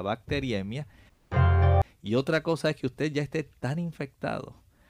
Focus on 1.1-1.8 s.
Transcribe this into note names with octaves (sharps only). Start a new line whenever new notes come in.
F2 C3 C5 F5
D5 G5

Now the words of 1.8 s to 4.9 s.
y otra cosa es que usted ya esté tan infectado